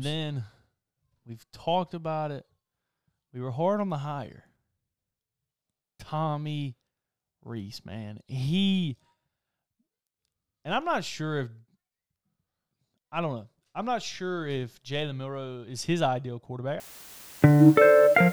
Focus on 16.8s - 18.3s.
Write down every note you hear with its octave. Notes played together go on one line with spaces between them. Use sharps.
D3
D#4
A4 C5 D5
F3 A#4 F5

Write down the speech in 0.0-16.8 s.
and then we've talked about it. We were hard on the hire. Tommy Rees, man, he and I'm not sure if I don't know. I'm not sure if Jalen Milroe is his ideal quarterback.